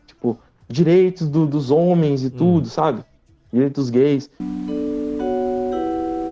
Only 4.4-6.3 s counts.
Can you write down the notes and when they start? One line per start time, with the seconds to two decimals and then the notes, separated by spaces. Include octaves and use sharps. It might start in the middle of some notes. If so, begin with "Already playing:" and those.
Already playing: F#3 B3 D4
4.68 B3 D4 A4 D5
5.19 B3 F#4 C#5 F#5
5.72 E4 G4 B4 F#5